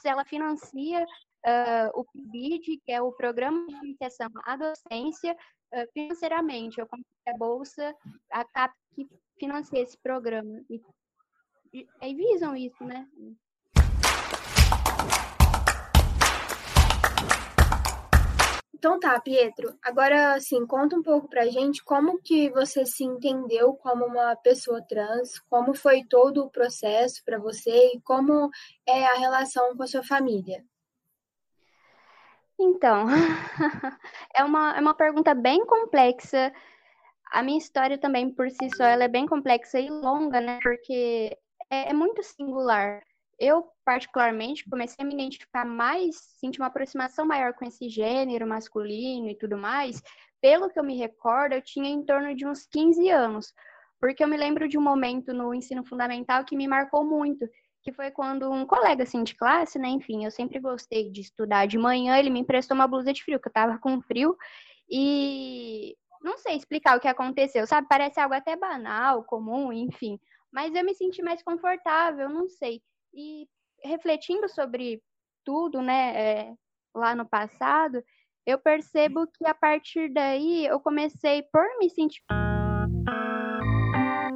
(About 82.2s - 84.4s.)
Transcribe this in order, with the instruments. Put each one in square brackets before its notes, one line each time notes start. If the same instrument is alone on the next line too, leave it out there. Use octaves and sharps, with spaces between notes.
[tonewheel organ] D2 A#2 F3 [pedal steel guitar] G#3
[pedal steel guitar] A3 B3 [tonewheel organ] E6 G#6
[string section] A1 [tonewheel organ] C6 D6 A#6
[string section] C4 [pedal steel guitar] D4 G4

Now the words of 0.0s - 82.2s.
ela financia uh, o PIBID, que é o Programa de Iniciação à Docência, financeiramente. Eu comprei a bolsa, a CAPES que financia esse programa. E, e, e visam isso, né? Então tá, Pietro. Agora, assim, conta um pouco pra gente como que você se entendeu como uma pessoa trans, como foi todo o processo para você e como é a relação com a sua família. Então, é uma, é uma pergunta bem complexa a minha história também, por si só, ela é bem complexa e longa, né? Porque é, é muito singular. Eu, particularmente, comecei a me identificar mais, sentir uma aproximação maior com esse gênero masculino e tudo mais. Pelo que eu me recordo, eu tinha em torno de uns 15 anos. Porque eu me lembro de um momento no ensino fundamental que me marcou muito, que foi quando um colega assim de classe, né, enfim, eu sempre gostei de estudar de manhã, ele me emprestou uma blusa de frio, que eu tava com frio, e não sei explicar o que aconteceu, sabe? Parece algo até banal, comum, enfim. Mas eu me senti mais confortável, não sei. E refletindo sobre tudo, né, é, lá no passado, eu percebo que a partir daí eu comecei por me sentir